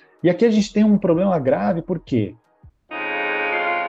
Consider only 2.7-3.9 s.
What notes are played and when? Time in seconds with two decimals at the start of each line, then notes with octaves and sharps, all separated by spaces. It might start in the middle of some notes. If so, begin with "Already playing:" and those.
2.91 F2 C#3 G#3 D#4
3.52 F4
3.67 F4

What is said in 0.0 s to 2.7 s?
E aqui a gente tem um problema grave, por quê?